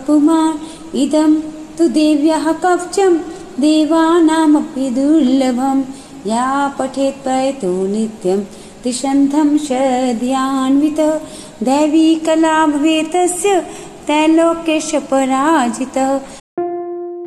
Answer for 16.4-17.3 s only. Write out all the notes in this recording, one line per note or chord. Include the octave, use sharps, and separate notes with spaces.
F4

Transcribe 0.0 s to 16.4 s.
पुमान्। इदं तु देव्याः कवचं। देवानामपि दुर्लभं या पठेत् प्रयतो नित्यं। त्रिशन्धं शद्यान्वितः दैवी कला भवेत् तस्य त्रैलोक्यश पराजितः